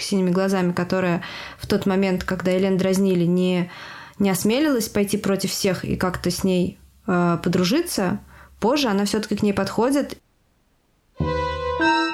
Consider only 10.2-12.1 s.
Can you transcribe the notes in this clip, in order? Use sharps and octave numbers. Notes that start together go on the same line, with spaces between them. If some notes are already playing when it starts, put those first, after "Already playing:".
D#2 B4 C5
E4 A#5 E6 G6